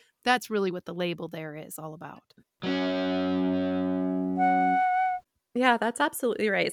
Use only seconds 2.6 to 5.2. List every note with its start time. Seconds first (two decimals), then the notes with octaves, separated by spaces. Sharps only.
2.63 F#3 C#4
4.37 F#5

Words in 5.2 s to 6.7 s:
Yeah, that's absolutely right.